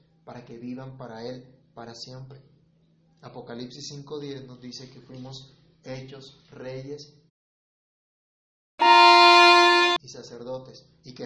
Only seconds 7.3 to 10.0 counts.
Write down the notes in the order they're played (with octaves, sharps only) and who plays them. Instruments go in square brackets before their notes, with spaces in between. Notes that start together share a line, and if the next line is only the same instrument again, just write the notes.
[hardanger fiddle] F4 [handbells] A#5